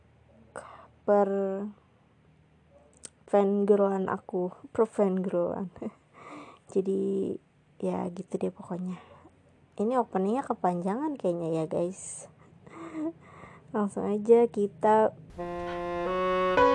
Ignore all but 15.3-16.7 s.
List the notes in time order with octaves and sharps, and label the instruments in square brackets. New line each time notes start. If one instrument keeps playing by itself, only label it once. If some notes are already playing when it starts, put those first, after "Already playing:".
[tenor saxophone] F3
F#3
[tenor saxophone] C#4 [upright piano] B4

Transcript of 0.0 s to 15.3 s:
per fan girlan aku pro fan girlan jadi ya gitu deh pokoknya. Ini openingnya kepanjangan kayaknya ya guys. Langsung aja kita